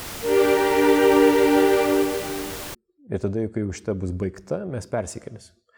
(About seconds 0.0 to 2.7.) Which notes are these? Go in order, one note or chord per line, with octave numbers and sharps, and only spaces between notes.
D4 G4 A#4